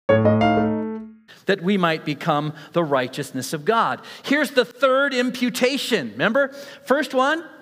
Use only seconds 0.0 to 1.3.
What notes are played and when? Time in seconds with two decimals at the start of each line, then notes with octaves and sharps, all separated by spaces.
0.09 A2 C#5
0.25 A2 D#5
0.41 D#4 F5
0.57 A3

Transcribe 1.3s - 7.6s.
that we might become the righteousness of God. Here's the third imputation. Remember? First one,